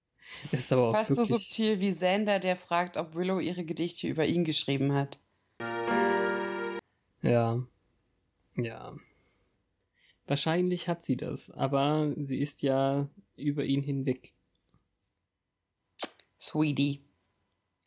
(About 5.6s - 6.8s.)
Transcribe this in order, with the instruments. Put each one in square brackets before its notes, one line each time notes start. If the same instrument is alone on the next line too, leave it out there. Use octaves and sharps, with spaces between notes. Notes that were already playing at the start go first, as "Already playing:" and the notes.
Already playing: [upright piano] A#2 [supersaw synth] A#4
[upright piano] G3 A#3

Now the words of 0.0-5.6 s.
ist aber auch Fast so wirklich, subtil wie Xander, der fragt, ob Willow ihre Gedichte über ihn geschrieben hat.